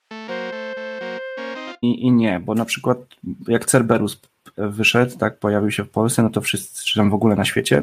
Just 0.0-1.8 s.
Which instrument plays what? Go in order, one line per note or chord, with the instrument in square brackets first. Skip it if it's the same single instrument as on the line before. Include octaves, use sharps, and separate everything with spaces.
[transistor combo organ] A3
[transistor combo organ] F#3 A#3 [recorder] C5
[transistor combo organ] A3
A3
F#3 A#3
A#3 C#4
C4 D#4
F4